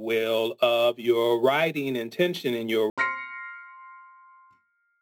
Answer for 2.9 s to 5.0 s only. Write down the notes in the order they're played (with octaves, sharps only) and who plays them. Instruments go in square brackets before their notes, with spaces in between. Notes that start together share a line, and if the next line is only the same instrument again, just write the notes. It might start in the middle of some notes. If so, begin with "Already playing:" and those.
[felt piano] C6 F6 A#6 C7 C#7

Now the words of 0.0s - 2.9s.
will, of your writing intention and your